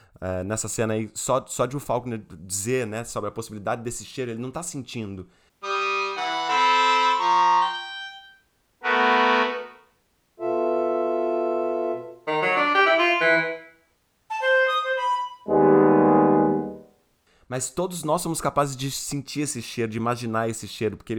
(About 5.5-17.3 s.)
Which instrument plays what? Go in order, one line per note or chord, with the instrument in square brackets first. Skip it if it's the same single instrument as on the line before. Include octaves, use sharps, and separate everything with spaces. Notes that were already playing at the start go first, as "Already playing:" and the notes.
[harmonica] G3 D#6
E3 F#5
C4 A4 B5
F3 A#5 C#6
G5
[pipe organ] A3 B3 F#4 A#4 B4
[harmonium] B2 F4 A4 E5
[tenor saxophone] D#3
F#3
D4
G4
E4
F4
E3
[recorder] A5
C5
D#6
C5
B5
[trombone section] D#2 G3 G#3 B3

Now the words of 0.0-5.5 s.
é, nessa cena aí, só, só de o Faulkner dizer né, sobre a possibilidade desse cheiro, ele não está sentindo.